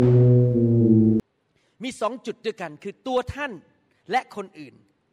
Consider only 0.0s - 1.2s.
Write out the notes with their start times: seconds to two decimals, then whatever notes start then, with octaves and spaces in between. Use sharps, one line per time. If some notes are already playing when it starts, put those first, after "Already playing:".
Already playing: B2
0.51 A#2
0.80 A2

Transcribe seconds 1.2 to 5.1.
มีสองจุดด้วยกัน คือตัวท่านและคนอื่น